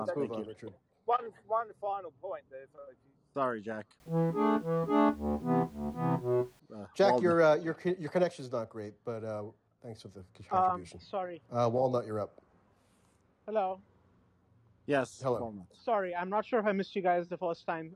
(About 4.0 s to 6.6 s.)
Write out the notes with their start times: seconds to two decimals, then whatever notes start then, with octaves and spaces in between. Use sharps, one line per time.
4.08 E3
4.35 A3 D4 G#4
4.62 E3
4.88 A3 D4 G#4
5.14 D2
5.41 C3 E3 B3
5.68 D2
5.93 C3 E3 B3
6.19 B2